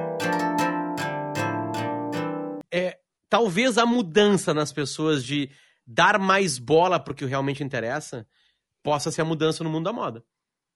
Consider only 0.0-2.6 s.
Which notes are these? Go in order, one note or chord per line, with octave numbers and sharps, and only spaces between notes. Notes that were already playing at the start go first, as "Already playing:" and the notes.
Already playing: E3 G3 A#3
F3 A3 D4 G4
A#4
A4
F3 C4 E4 A#4
D3 G3 D4
A2 F3 A#3 E4 C5
A#2 G3 D4
E3 G3 C4 E4 D5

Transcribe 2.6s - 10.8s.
é, talvez a mudança nas pessoas de dar mais bola pro que realmente interessa possa ser a mudança no mundo da moda.